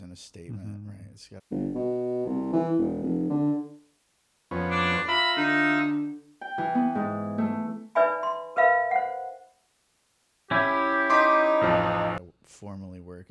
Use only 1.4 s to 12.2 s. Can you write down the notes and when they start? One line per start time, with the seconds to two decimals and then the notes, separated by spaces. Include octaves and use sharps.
1.51 G1
1.75 B2
2.26 C2
2.53 E3
2.78 E1
3.02 F1
3.30 D3
4.51 F2 B3 C#4
4.70 D4
5.08 F4 E5 A#5 B5
5.37 D3 D#4
6.41 G5
6.58 E3
6.75 B3
6.95 G#2
7.38 A3
7.95 D#4 B4 D5 E5 G#5 B5
8.23 C6
8.56 A#4 B4 E5 F5 B5
8.91 C5 F#5
10.51 C#4 E4 G4
11.10 D#4 C6 D6 B6
11.61 A1 F2 F3